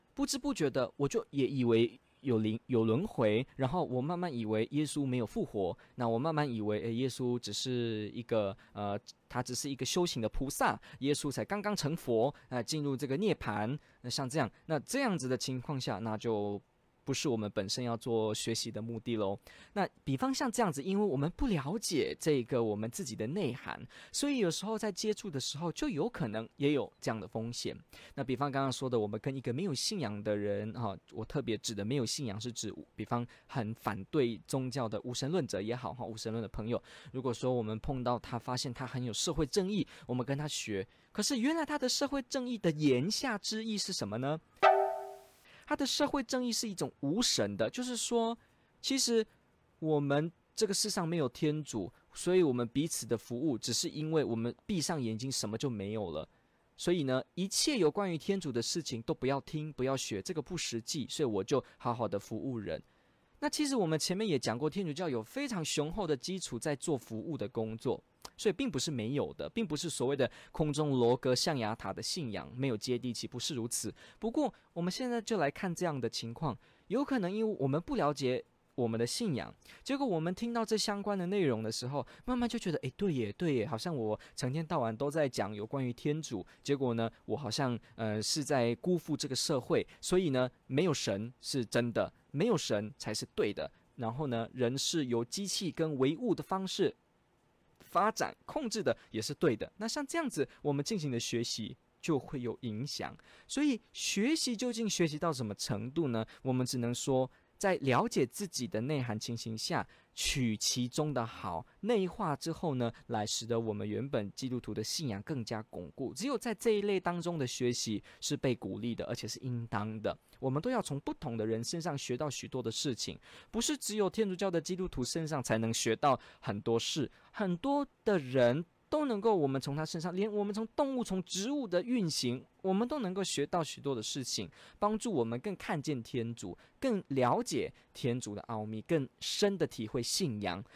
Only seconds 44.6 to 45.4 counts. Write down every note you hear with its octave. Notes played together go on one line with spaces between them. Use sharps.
G4 D#5 E5 F#5 G5 A5